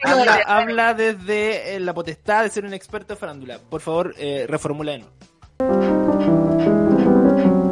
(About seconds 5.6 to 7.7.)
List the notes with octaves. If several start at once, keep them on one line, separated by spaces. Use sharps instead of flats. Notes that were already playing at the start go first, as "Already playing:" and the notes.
Already playing: C4
G3 F4
D#4
G3 D4
E3
E4
G#3
G3 E4
C4
B3
G3 B3
C4
C#4
F#3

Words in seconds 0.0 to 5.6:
Habla, habla desde eh, la potestad de ser un experto de farándula. Por favor, eh, reformula de nuevo.